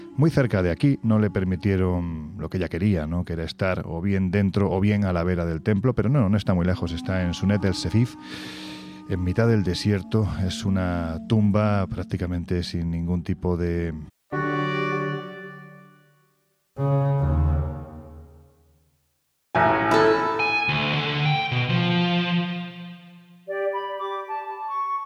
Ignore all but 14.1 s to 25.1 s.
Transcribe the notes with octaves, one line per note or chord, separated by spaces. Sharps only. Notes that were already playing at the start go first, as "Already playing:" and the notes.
D3 F#3 F#4 G4 D5
C#3
D#2
A1 A2 G#5
E4 A4
G#5
D2
D3
G5
B2
F3
G4 D5
B5
G4 D6
A5
C#6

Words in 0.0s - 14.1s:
muy cerca de aquí, no le permitieron lo que ella quería, ¿no? que era estar o bien dentro o bien a la del templo, pero no, no está muy lejos, está en Sunet el Sefif. en mitad del desierto. Es una tumba prácticamente sin ningún tipo de,